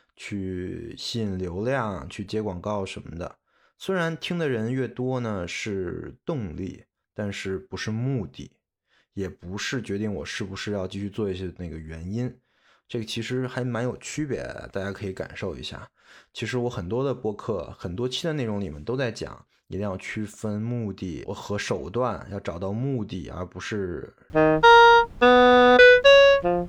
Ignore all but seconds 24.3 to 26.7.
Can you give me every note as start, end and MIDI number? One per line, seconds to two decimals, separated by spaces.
24.35 24.56 51
24.63 25.00 70
25.22 25.76 59
25.78 25.95 71
26.05 26.36 73
26.44 26.62 53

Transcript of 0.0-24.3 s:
去吸引流量，去接广告什么的。虽然听的人越多呢是动力，但是不是目的，也不是决定我是不是要继续做下去的那个原因。这个其实还蛮有区别，大家可以感受一下。其实我很多的播客，很多期的内容里面都在讲，一定要区分目的和手段，要找到目的，而不是